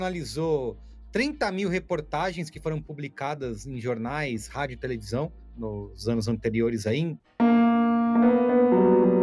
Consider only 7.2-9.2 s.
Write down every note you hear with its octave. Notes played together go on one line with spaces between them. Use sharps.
A#3
A#3
B3
B3
F#3
G3
F#3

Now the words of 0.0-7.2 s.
analisou 30 mil reportagens que foram publicadas em jornais, rádio e televisão nos anos anteriores aí, em